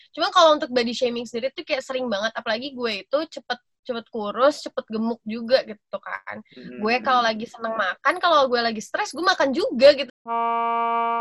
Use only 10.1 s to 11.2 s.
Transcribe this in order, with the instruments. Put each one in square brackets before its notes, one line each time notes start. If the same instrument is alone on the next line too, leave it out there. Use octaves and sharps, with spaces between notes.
[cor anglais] A#3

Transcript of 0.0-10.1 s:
Cuma kalau untuk body shaming sendiri tuh kayak sering banget, apalagi gue itu cepet cepet kurus, cepet gemuk juga gitu kan. Gue kalau lagi seneng makan, kalau gue lagi stres, gue makan juga gitu.